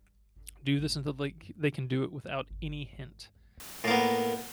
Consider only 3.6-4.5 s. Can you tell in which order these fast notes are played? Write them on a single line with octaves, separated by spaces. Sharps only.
A2 A#3 B3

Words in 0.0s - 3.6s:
Do this until they, they can do it without any hint.